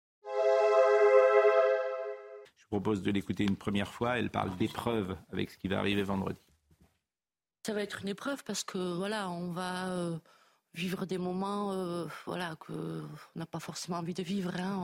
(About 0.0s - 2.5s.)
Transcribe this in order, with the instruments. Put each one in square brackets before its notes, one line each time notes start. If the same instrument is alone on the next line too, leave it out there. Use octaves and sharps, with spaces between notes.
[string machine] G#4 C5 E5